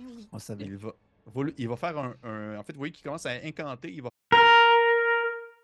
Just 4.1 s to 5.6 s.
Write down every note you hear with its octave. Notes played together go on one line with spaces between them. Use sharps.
A#4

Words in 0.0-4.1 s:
On savait. Il va- il va faire un, un- En fait, vous voyez qu'il commence à incanter, il va